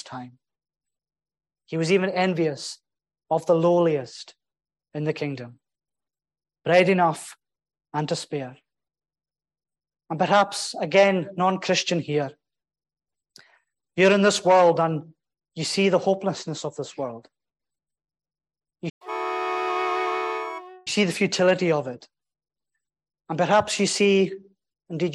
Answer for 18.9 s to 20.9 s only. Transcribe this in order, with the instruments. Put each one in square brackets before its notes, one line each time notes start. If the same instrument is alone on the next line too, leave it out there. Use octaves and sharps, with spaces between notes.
[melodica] E4 C#6 [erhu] F#4 [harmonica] A4 D#6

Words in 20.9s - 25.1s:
see the futility of it. And perhaps you see, indeed,